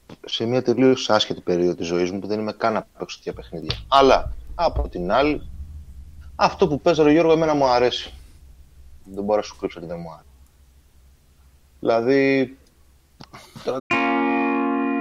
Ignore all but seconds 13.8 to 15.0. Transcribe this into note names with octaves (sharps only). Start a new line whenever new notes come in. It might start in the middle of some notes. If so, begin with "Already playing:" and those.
A#3 C#4 F4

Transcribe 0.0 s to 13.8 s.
σε μια τελείως άσχετη περίοδο της ζωής μου που δεν είμαι καν να παίξω τέτοια παιχνίδια. Αλλά από την άλλη, αυτό που παίζω ρε Γιώργο εμένα μου αρέσει. Δεν μπορώ να σου κρύψω ότι δεν μου αρέσει. Δηλαδή, τώρα